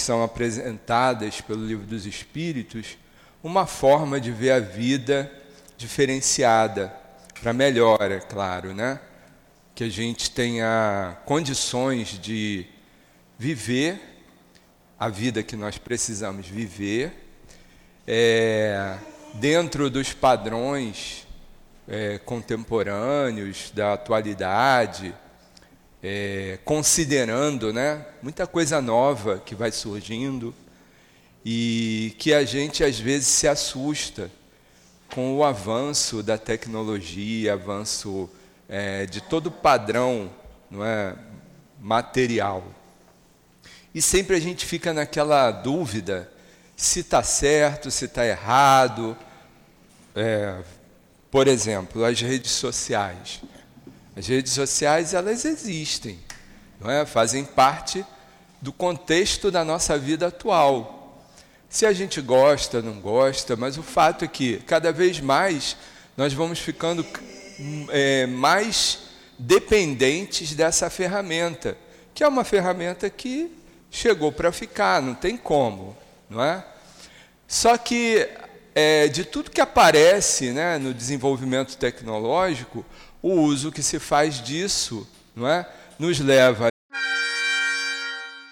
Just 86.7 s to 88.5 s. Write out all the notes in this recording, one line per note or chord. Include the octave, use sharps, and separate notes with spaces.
C#4 A#4 G5